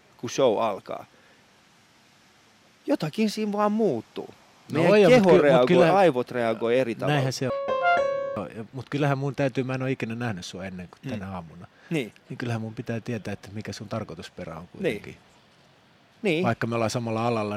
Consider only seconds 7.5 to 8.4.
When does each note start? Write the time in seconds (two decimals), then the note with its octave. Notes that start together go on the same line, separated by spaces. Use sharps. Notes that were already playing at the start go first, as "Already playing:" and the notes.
Already playing: C#5
7.68 C5
7.83 F5
7.97 C#5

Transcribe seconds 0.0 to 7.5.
kun show alkaa, jotakin siinä vaan muuttuu. No Meidän ja keho mut ky- mut reagoi, kyllä- aivot reagoi eri tavalla. Näinhän se